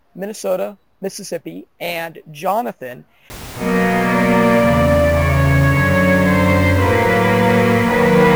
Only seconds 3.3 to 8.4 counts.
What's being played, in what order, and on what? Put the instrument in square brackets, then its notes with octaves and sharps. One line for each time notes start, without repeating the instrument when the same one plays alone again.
[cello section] B2 F#3 A#3 D#5
D5
E2 C#3 E3
C#5
F#2 D3 F#3
C5
A2 F#3 A#3 B4
D#2 D#3 F#3 A#3 B4